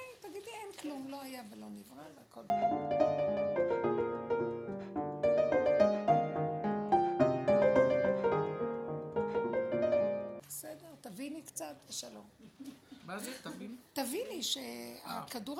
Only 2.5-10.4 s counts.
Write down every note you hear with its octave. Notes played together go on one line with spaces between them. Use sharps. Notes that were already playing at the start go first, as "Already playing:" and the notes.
Already playing: G#3 F5
F5
D3
D5
D3 D#5
D5
G#3
D5
F3 C5
A#4
A#2 G#4
A#4
A#3
A#4
A#2
G3
D3
A#3 D5
D#5
D3 C5
D5
G#3 D#5
D#3 F5
D#3
G#3
F3 G5
C3 D#5
G#3 D5
C5
C3 C5
D5
G3 C5
A#4
D#3 G#4
A#3
D#3
G#3 A#4
A#4
A#2
C5
A#2 D5
D#5
D5
G#3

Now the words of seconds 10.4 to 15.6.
בסדר, תביני קצת ושלום. מה זה, תבין? תביני שהכדור